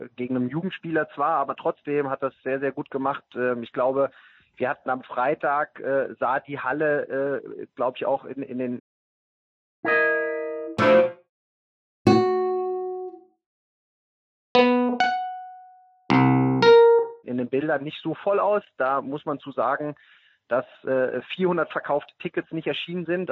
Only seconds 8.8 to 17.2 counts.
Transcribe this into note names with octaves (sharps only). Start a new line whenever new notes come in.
E4 A#4 D#5
B2 F3 A3 D4 E4
F#4
B3
F#5
C2
A#4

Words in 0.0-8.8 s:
gegen einen Jugendspieler zwar, aber trotzdem hat das sehr, sehr gut gemacht. Ähm, ich glaube, wir hatten am Freitag, äh, sah die Halle, äh, glaube ich, auch in, in, den,